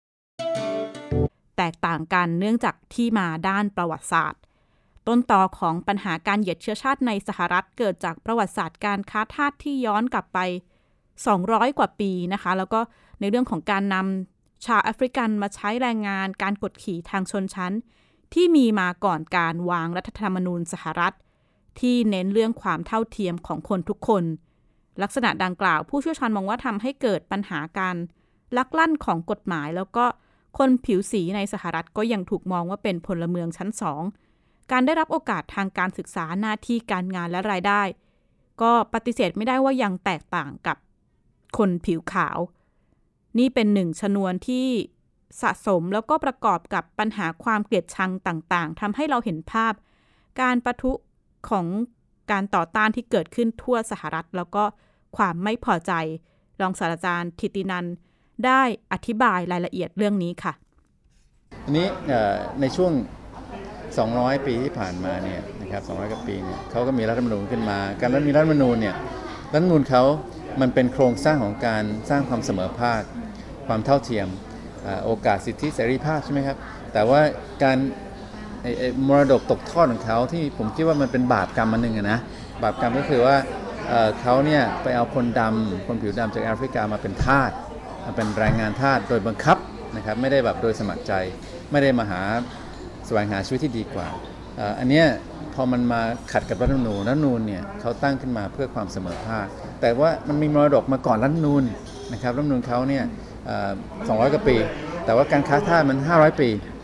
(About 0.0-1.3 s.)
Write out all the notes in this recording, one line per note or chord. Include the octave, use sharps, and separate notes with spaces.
E4
G3 A3 D4
D4
E2 B2 D3